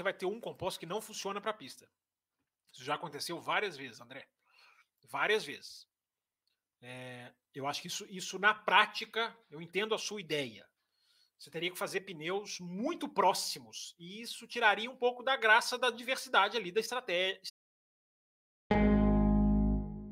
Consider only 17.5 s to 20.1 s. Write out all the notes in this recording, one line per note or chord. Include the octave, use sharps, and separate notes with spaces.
G#1 G#3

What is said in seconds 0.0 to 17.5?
vai ter um composto que não funciona para a pista. Isso já aconteceu várias vezes, André. Várias vezes. É, eu acho que isso, isso, na prática, eu entendo a sua ideia. Você teria que fazer pneus muito próximos. E isso tiraria um pouco da graça da diversidade ali, da estratégia,